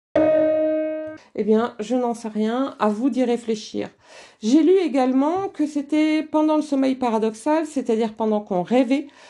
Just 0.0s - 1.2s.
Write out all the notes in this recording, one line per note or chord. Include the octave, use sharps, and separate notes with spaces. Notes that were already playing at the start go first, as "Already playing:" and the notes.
D#4